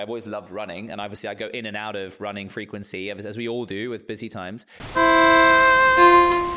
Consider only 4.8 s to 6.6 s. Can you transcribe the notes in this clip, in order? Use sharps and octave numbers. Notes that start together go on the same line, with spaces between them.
E4 C5
F4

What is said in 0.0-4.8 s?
I've always loved running, and obviously I go in and out of running frequency as, as we all do with busy times.